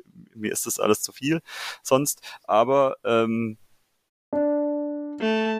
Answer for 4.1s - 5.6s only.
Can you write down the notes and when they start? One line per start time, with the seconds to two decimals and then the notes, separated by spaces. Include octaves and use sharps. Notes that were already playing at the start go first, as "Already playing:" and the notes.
4.33 D4
5.21 A3 A5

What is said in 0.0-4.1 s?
mir ist das alles zu viel sonst. Aber ähm,